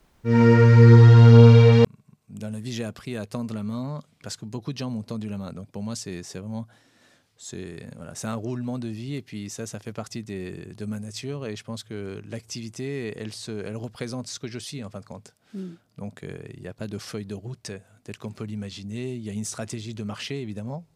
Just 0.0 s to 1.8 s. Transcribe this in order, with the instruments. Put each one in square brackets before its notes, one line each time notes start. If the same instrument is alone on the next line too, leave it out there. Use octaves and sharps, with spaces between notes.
[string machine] A#2 A#4